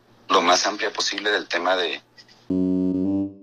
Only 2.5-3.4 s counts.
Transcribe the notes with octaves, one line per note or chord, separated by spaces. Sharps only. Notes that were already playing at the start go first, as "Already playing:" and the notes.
Already playing: F#2
F#2
G2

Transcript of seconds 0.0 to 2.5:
lo más amplia posible del tema de,